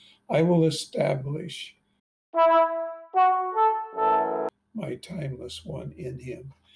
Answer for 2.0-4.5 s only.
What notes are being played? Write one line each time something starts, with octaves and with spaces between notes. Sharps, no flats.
E4
F#4
A4
F#2 E3 A3 A4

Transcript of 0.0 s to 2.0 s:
I will establish